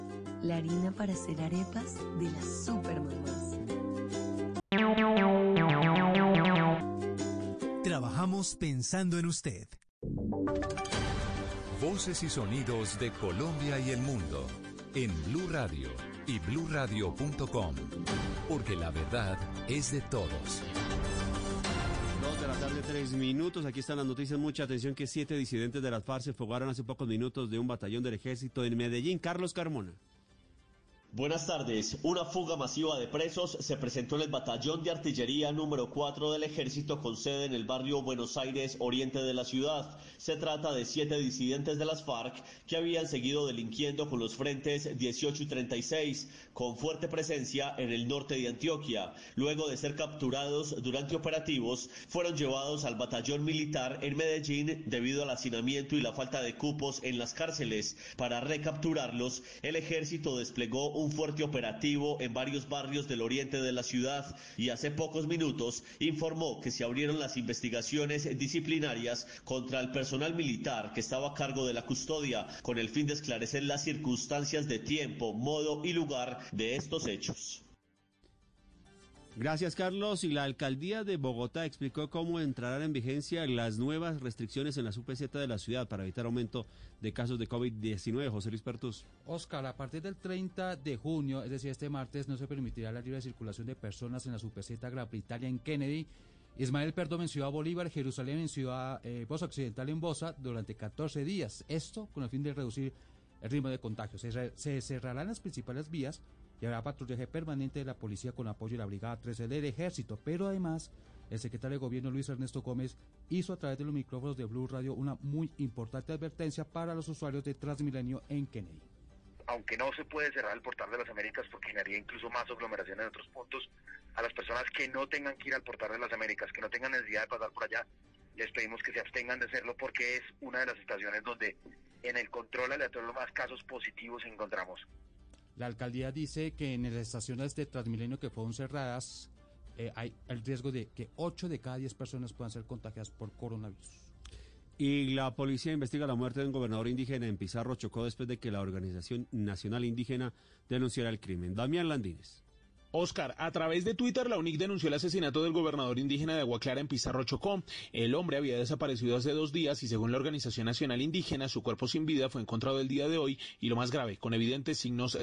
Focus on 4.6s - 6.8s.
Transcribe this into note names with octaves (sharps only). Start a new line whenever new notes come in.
G3
A3
A3
G3
E3
D3
E3
F#3
G3
E3
F#3
E3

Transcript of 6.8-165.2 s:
Trabajamos pensando en usted. Voces y sonidos de Colombia y el mundo en Blue Radio y bluradio.com, porque la verdad es de todos. De la tarde, tres minutos. Aquí están las noticias. Mucha atención que siete disidentes de las FARC se fugaron hace pocos minutos de un batallón del ejército en Medellín. Carlos Carmona. Buenas tardes. Una fuga masiva de presos se presentó en el batallón de artillería número 4 del ejército con sede en el barrio Buenos Aires, oriente de la ciudad. Se trata de siete disidentes de las FARC que habían seguido delinquiendo con los frentes 18 y 36, con fuerte presencia en el norte de Antioquia. Luego de ser capturados durante operativos, fueron llevados al batallón militar en Medellín debido al hacinamiento y la falta de cupos en las cárceles. Para recapturarlos, el ejército desplegó un fuerte operativo en varios barrios del oriente de la ciudad y hace pocos minutos informó que se abrieron las investigaciones disciplinarias contra el personal militar que estaba a cargo de la custodia con el fin de esclarecer las circunstancias de tiempo, modo y lugar de estos hechos. Gracias, Carlos. Y la alcaldía de Bogotá explicó cómo entrarán en vigencia las nuevas restricciones en la UPZ de la ciudad para evitar aumento de casos de COVID-19. José Luis Pertus. Oscar, a partir del 30 de junio, es decir, este martes, no se permitirá la libre circulación de personas en la UPZ Gran Italia en Kennedy. Ismael Perdón en Ciudad Bolívar, Jerusalén en Ciudad eh, Bosa Occidental en Bosa durante 14 días. Esto con el fin de reducir el ritmo de contagio. se cerrarán las principales vías y habrá patrullaje permanente de la policía con apoyo de la Brigada 13 del Ejército. Pero además, el secretario de Gobierno Luis Ernesto Gómez hizo a través de los micrófonos de Blue Radio una muy importante advertencia para los usuarios de Transmilenio en Kennedy. Aunque no se puede cerrar el portal de las Américas porque generaría incluso más aglomeración en otros puntos, a las personas que no tengan que ir al portal de las Américas, que no tengan necesidad de pasar por allá, les pedimos que se abstengan de hacerlo porque es una de las estaciones donde en el control aleatorio más casos positivos encontramos. La alcaldía dice que en las estaciones de Transmilenio que fueron cerradas eh, hay el riesgo de que 8 de cada 10 personas puedan ser contagiadas por coronavirus. Y la policía investiga la muerte de un gobernador indígena en Pizarro Chocó después de que la Organización Nacional Indígena denunciara el crimen. Damián Landines. Oscar, a través de Twitter, la UNIC denunció el asesinato del gobernador indígena de Agua Clara en Pizarro Chocó. El hombre había desaparecido hace dos días y según la Organización Nacional Indígena, su cuerpo sin vida fue encontrado el día de hoy y lo más grave, con evidentes signos